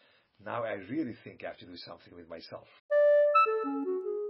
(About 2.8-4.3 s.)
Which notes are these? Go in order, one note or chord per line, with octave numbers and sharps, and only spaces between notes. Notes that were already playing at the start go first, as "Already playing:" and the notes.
D5
E6
A4
C#4
F#4
G#4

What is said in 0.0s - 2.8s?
Now I really think I have to do something with myself.